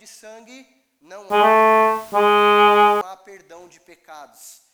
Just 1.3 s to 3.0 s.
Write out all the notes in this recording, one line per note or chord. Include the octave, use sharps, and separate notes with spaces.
G#3
A3
G#3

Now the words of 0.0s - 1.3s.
de sangue não